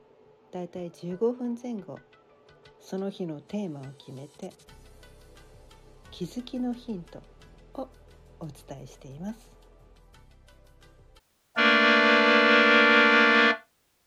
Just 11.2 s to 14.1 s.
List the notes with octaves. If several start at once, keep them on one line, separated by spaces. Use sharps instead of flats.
A3 A#3 D4 A#4 B4 D5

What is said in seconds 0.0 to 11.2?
だいたい15分前後 その日のテーマを決めて気づきのヒントをお伝えしています。